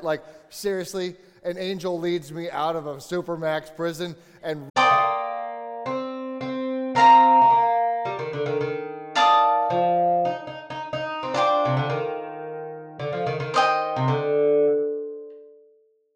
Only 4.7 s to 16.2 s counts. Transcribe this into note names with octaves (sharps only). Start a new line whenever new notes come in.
C4 D5 G5 C6 D#6
A#3
A3
A#3
C4
C4
C4 A#4 F5 A#5
A3
A#3
G3
D#3
D3
D#3
D#3
D5 F5 A5 D#6
F3
D#4
D#4
D#4
D#4
C4
D4 F4 C5 G5 D6
C3
D3
D#3
D3
F3
D#3
D#3
C5 D#5 G5
C3
D3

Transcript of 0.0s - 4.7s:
Like, seriously, an angel leads me out of a Supermax prison and